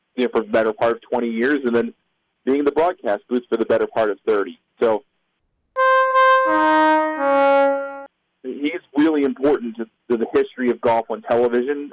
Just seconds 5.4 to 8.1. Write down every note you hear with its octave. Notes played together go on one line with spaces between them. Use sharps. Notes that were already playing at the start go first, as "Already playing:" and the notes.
C5
C5
D#4
C#4